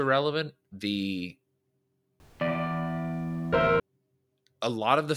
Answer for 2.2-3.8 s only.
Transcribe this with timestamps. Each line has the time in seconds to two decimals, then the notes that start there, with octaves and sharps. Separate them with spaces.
2.41 E2 D5
3.52 D1 A#4 C5 E5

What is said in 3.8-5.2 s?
a lot of the